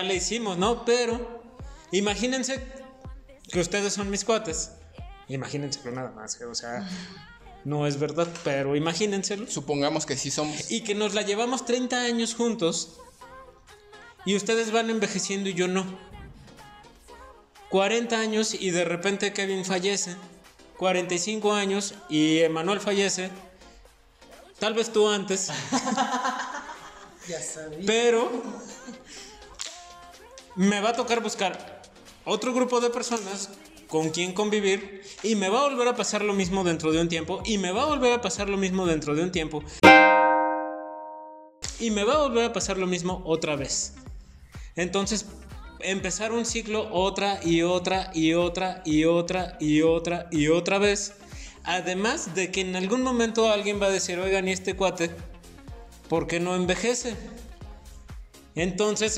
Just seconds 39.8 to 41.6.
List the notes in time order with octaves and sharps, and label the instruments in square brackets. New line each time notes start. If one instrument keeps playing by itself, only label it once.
[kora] D#4 C5 F5 G5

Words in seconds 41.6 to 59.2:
y me va a volver a pasar lo mismo otra vez. Entonces, empezar un ciclo otra y otra y otra y otra y otra y otra vez. Además de que en algún momento alguien va a decir, oigan, ¿y este cuate? ¿Por qué no envejece? Entonces